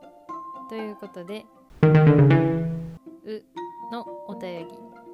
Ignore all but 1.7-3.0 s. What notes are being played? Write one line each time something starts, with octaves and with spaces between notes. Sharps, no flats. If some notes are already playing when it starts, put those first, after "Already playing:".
D#3
D#3
D3
C#3
E3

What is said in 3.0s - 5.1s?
「う」のお便り